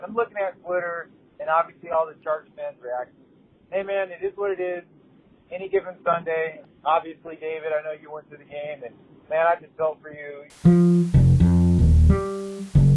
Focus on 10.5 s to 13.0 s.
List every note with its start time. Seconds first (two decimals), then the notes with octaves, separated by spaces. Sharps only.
10.65 F3
11.14 F1
11.40 F2
11.79 D#1
12.10 G3
12.75 F#1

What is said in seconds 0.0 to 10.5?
I'm looking at Twitter and obviously all the Chargers fans' reactions. Hey, man, it is what it is. Any given Sunday. Obviously, David, I know you went to the game, and man, I just felt for you.